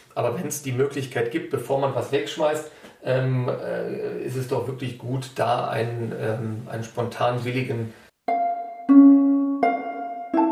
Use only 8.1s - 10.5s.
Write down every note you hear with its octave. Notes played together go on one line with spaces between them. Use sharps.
F5
C#4
F5
E4 A5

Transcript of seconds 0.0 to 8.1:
Aber wenn es die Möglichkeit gibt, bevor man was wegschmeißt, ähm, äh, ist es doch wirklich gut, da einen, ähm, einen spontan Willigen